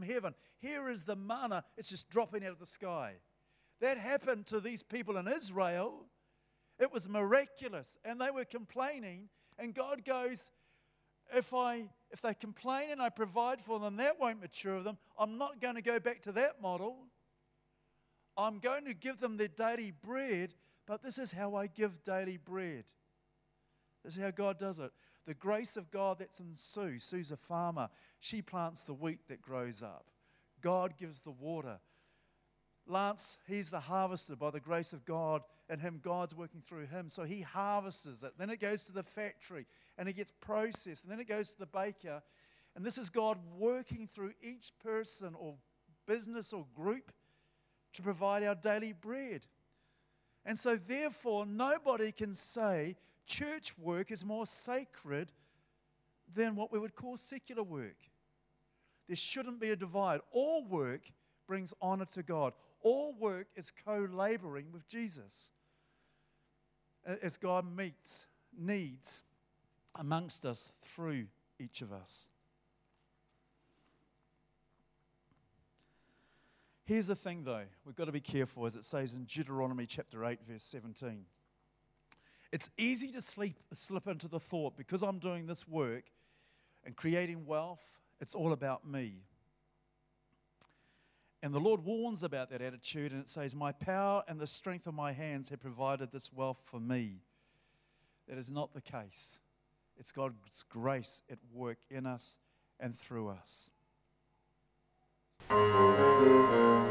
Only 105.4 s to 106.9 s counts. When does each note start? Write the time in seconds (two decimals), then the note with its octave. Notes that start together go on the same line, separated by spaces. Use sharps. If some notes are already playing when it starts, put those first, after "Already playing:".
105.50 G#2
105.72 G2
105.94 C#3
106.15 C3
106.49 A#2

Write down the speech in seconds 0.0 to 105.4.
heaven. Here is the manna. It's just dropping out of the sky. That happened to these people in Israel. It was miraculous. And they were complaining. And God goes, if I if they complain and I provide for them, that won't mature them. I'm not going to go back to that model. I'm going to give them their daily bread but this is how I give daily bread. This is how God does it. The grace of God that's in Sue. Sue's a farmer. She plants the wheat that grows up. God gives the water. Lance, he's the harvester by the grace of God, and him, God's working through him. So he harvests it. Then it goes to the factory and it gets processed. And then it goes to the baker. And this is God working through each person or business or group to provide our daily bread. And so, therefore, nobody can say church work is more sacred than what we would call secular work. There shouldn't be a divide. All work brings honor to God, all work is co laboring with Jesus as God meets needs amongst us through each of us. Here's the thing, though, we've got to be careful, as it says in Deuteronomy chapter 8, verse 17. It's easy to sleep, slip into the thought because I'm doing this work and creating wealth, it's all about me. And the Lord warns about that attitude, and it says, My power and the strength of my hands have provided this wealth for me. That is not the case. It's God's grace at work in us and through us.